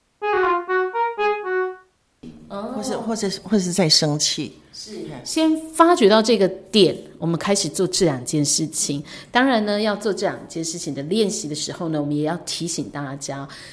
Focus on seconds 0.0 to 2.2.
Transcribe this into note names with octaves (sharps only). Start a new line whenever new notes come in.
G#4
F#4
F4
F#4
A#4
G#4
F#4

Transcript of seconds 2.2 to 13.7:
或是或者或是在生气。是，先发觉到这个点，我们开始做这两件事情。当然呢，要做这两件事情的练习的时候呢，我们也要提醒大家，